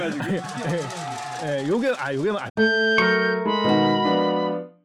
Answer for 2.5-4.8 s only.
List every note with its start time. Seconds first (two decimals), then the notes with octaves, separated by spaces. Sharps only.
2.57 A3 G6
2.98 F#3 A#4 C#6
3.45 G#3 B5
3.64 B2 D#3 G#3 F#4
4.04 F3 B3 D4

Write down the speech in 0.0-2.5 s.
거야 지금. 예, 요게 아 요게 아